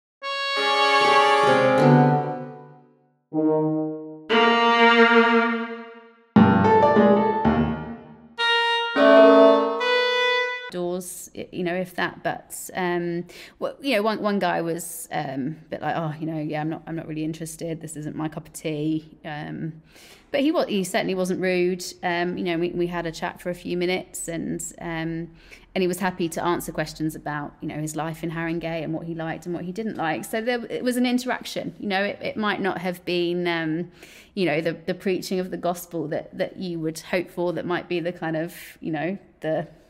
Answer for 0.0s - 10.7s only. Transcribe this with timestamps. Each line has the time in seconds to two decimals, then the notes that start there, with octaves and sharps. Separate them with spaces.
0.23 C#5
0.57 C#4 G#4 D5
1.01 G4 A4
1.43 C3 G#3
1.78 D3 B3 F#4
3.33 D#3
4.30 A#3
6.36 G2
6.64 A4
6.82 D5
6.96 G#3
7.17 A4
7.45 D#2
8.39 A#4
8.96 A3 C#4 D5 E5
9.17 A#4
9.81 B4